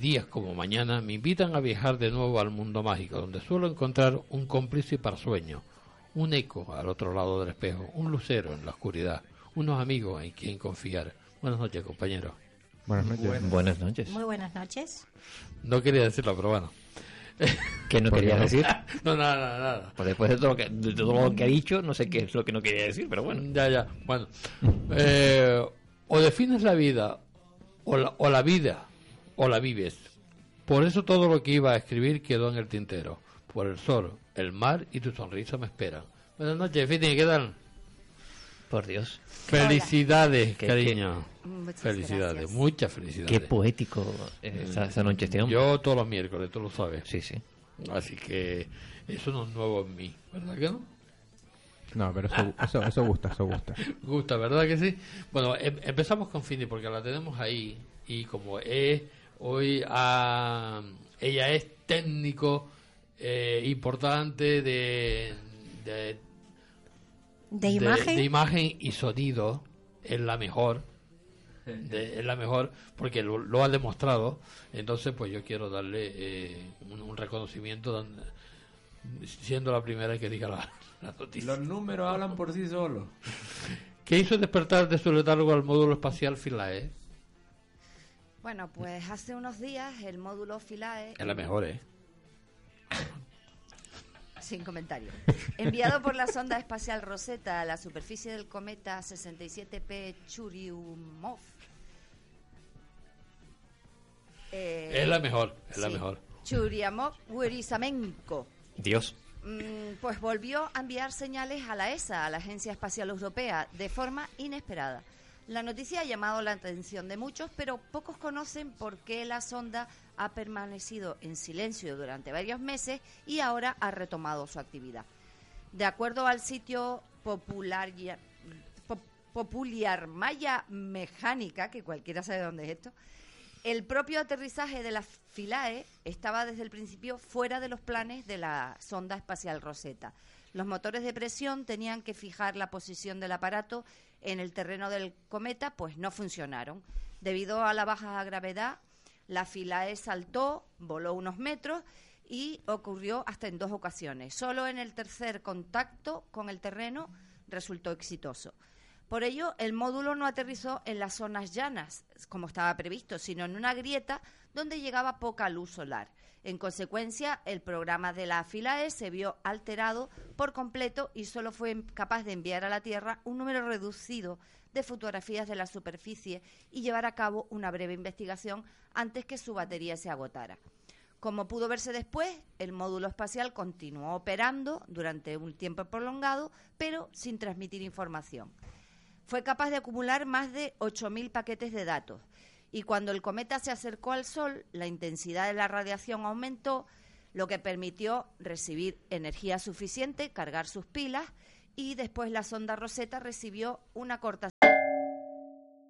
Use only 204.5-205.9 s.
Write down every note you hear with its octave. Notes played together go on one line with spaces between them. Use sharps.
C#4 D5 D#5 F#5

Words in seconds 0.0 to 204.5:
días como mañana me invitan a viajar de nuevo al mundo mágico, donde suelo encontrar un cómplice para sueño, un eco al otro lado del espejo, un lucero en la oscuridad, unos amigos en quien confiar. Buenas noches, compañeros. Buenas noches. Buenas noches. Muy buenas noches. No quería decirlo, pero bueno. ¿Qué no quería decir? No, nada, nada, nada. Pues después de todo, lo que, de todo lo que ha dicho, no sé qué es lo que no quería decir, pero bueno. Ya, ya. Bueno. Eh, o defines la vida, o la, o la vida, o la vives. Por eso todo lo que iba a escribir quedó en el tintero. Por el sol, el mar y tu sonrisa me esperan. Buenas noches, Fini, ¿qué tal? Por Dios. Felicidades, Qué- cariño. Muchas Felicidades, gracias. muchas felicidades. Qué poético eh, esa, esa noche este hombre. Yo todos los miércoles, tú lo sabes. Sí, sí. Así que eso no es nuevo en mí, ¿verdad que no? No, pero eso, eso, eso gusta, eso gusta. Gusta, ¿verdad que sí? Bueno, em- empezamos con Fini porque la tenemos ahí y como es hoy ah, ella es técnico eh, importante de, de, ¿De imagen? de imagen y sonido es la mejor de- es la mejor porque lo, lo ha demostrado entonces pues yo quiero darle eh, un, un reconocimiento siendo la primera que diga la, la noticia Los números hablan por sí solos. ¿Qué hizo despertar de su letargo al módulo espacial Philae? Bueno, pues hace unos días el módulo Philae, Es la mejor, ¿eh? sin comentario, enviado por la sonda espacial Rosetta a la superficie del cometa 67P Churyumov. eh, Es la mejor, es la mejor. Churyumov-Werizamenko. Dios. Mm, pues volvió a enviar señales a la ESA, a la Agencia Espacial Europea, de forma inesperada. La noticia ha llamado la atención de muchos, pero pocos conocen por qué la sonda ha permanecido en silencio durante varios meses y ahora ha retomado su actividad. De acuerdo al sitio Popular, Pop- Popular Maya Mecánica, que cualquiera sabe dónde es esto, el propio aterrizaje de la Philae estaba desde el principio fuera de los planes de la sonda espacial Rosetta. Los motores de presión tenían que fijar la posición del aparato en el terreno del cometa, pues no funcionaron. Debido a la baja gravedad, la Philae saltó, voló unos metros y ocurrió hasta en dos ocasiones. Solo en el tercer contacto con el terreno resultó exitoso. Por ello, el módulo no aterrizó en las zonas llanas, como estaba previsto, sino en una grieta donde llegaba poca luz solar. En consecuencia, el programa de la Philae se vio alterado por completo y solo fue capaz de enviar a la Tierra un número reducido de fotografías de la superficie y llevar a cabo una breve investigación antes que su batería se agotara. Como pudo verse después, el módulo espacial continuó operando durante un tiempo prolongado, pero sin transmitir información. Fue capaz de acumular más de 8.000 paquetes de datos y cuando el cometa se acercó al Sol, la intensidad de la radiación aumentó, lo que permitió recibir energía suficiente, cargar sus pilas y después la sonda Rosetta recibió una corta